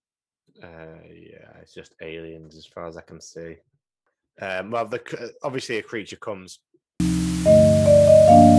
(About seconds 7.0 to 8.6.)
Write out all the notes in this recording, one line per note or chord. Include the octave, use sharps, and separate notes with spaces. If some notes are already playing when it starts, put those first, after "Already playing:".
Already playing: D2 C3 F3 C4 D#4
G2 D3 A3 D#5
D5
D#5
G2 F3 A#3 D4 F5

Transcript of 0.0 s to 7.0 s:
Uh, yeah, it's just aliens as far as I can see. Um, well, the obviously a creature comes,